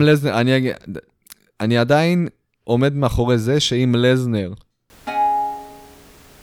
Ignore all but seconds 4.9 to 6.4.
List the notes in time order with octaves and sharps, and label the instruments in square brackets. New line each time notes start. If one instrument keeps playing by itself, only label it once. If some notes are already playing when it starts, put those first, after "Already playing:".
[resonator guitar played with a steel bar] C#4 G#4 D#5 F#5 G#5